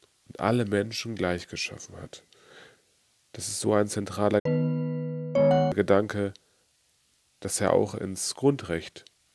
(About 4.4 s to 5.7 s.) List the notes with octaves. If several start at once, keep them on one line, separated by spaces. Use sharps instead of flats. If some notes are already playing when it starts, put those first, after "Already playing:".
D#3 B3 B4
D#3 G#3 B3 C#5
F#5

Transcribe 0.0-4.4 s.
und alle Menschen gleich geschaffen hat. Das ist so ein zentraler